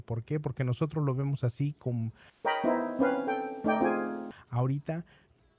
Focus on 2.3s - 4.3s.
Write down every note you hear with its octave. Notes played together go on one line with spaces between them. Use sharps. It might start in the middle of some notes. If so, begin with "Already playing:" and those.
A#4 C#5 D#5 G5 A#5 B5
B3 D#4 E4 C5
C4 C#4 B4 F5
A4 G5
A3 D#4 D5 G5
C4 F4 G#4 G#5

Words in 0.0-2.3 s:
¿Por qué? Porque nosotros lo vemos así como